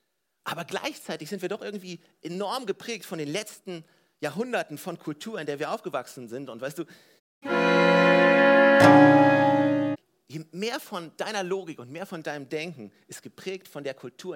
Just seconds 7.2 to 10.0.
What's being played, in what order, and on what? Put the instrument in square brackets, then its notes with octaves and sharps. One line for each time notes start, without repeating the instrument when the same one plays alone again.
[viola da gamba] F3 B4 C5 [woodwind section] A3 E4 F4 [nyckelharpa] C#4
[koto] A#2 D3 G3 [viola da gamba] D4 D#4 [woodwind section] G#5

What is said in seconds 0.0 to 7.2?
Aber gleichzeitig sind wir doch irgendwie enorm geprägt von den letzten Jahrhunderten von Kultur, in der wir aufgewachsen sind. Und weißt du,